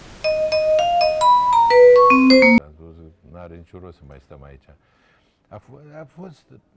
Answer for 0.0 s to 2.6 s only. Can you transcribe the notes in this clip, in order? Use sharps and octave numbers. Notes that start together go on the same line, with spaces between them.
D#5
D#5
F5
D#5
B5
A#5
B4
C#6
C4
C5
A#3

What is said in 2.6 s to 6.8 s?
Am spus, nu are niciun rost să mai stăm aici. A, f- a fost,